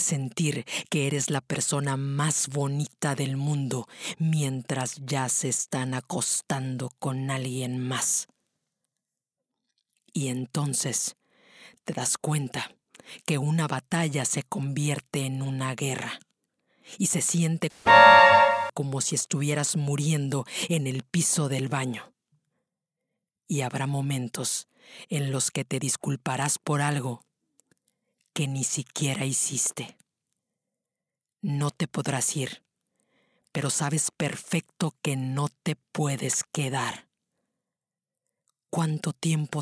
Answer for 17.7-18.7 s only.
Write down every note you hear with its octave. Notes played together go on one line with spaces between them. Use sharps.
C#5 D5 F5 A5 A#5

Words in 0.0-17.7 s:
sentir que eres la persona más bonita del mundo mientras ya se están acostando con alguien más. Y entonces te das cuenta que una batalla se convierte en una guerra y se siente